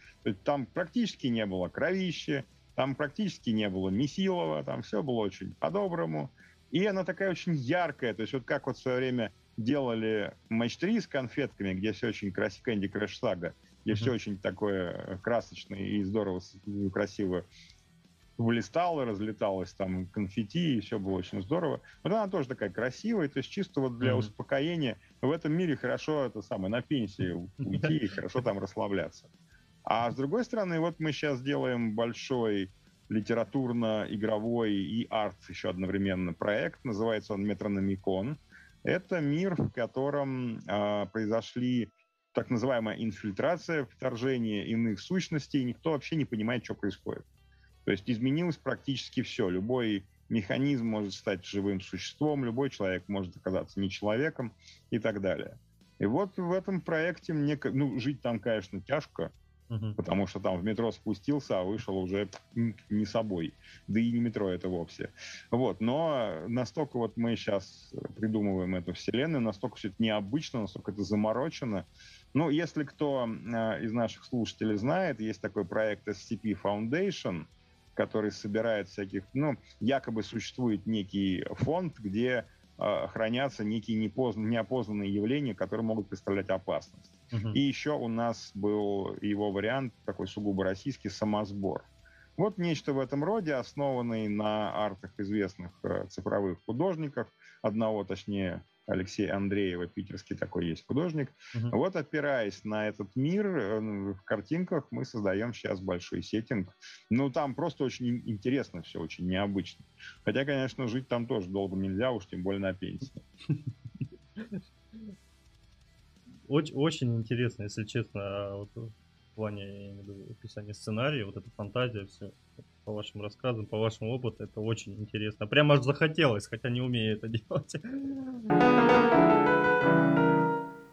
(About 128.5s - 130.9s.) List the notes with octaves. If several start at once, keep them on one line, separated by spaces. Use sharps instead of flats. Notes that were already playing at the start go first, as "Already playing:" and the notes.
Already playing: D3 F3 G#3
B3
A#3
B3
A#3
D3 F3 G#3 E4
A4
B4
B4
C#3 E3 G3 B4
A#4